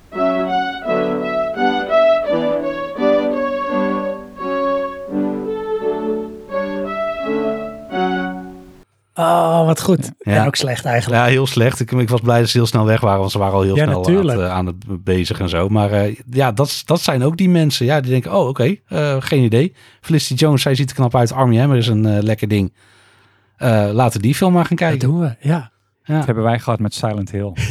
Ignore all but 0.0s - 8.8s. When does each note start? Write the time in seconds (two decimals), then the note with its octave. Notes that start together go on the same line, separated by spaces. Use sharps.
0.15 F#3 C#4 E5
0.50 F#5
0.85 D3 F#3 B3 E5
1.21 E5
1.56 G3 B3 D4 F#5
1.91 E5
2.26 E3 B3 D4 D5
2.62 C#5
2.97 G3 B3 D4 D5
3.33 C#5
3.68 G3 B3 D4
4.39 F#3 C#4 C#5
5.09 D3 G3 B3 D4
5.45 A4
5.80 F#3 A3 D4
6.51 G3 D4 C#5
6.86 E5
7.21 D3 A3 C#4
7.92 F#3 C#4 F#5